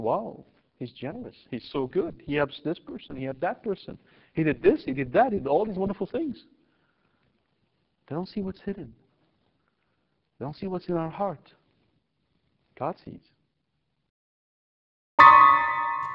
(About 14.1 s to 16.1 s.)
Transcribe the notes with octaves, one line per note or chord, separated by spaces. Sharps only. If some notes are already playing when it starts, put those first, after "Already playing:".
A#5 C6 C#6 D#6 A6 B6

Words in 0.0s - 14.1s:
Wow, he's generous. He's so good. He helps this person. He helped that person. He did this. He did that. He did all these wonderful things. They don't see what's hidden. They don't see what's in our heart. God sees.